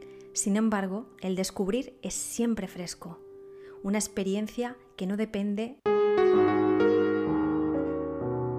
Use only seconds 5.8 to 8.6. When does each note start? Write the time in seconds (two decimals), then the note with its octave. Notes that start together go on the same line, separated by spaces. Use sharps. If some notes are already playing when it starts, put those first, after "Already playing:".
5.86 G#3 G#4
6.18 F#4
6.33 G#2
6.48 F#4
6.80 G#3 A#4
7.27 D#2
7.74 C#4
8.21 B2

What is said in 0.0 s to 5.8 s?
Sin embargo, el descubrir es siempre fresco, una experiencia que no depende